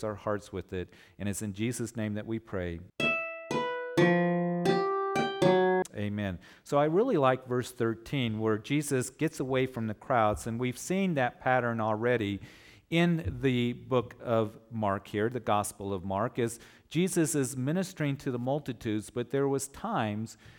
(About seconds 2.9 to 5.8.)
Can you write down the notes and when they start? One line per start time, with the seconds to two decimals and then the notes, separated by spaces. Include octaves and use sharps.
3.00 E5
3.51 B4
3.97 F3
4.65 G4
5.16 G5
5.42 F#3